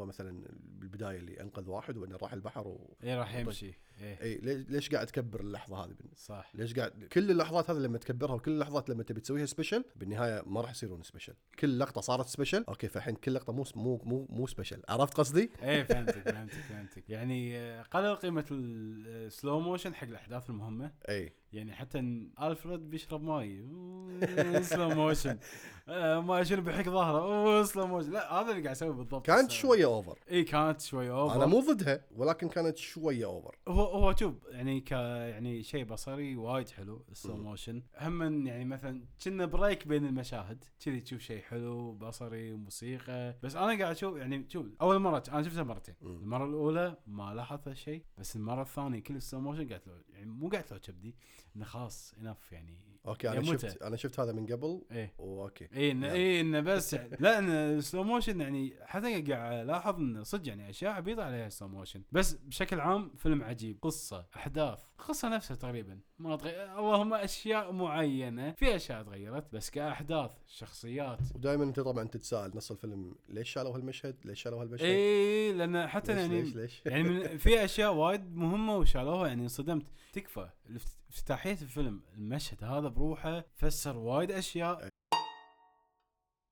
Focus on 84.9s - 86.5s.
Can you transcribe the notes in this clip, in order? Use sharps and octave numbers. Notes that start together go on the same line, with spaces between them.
A#5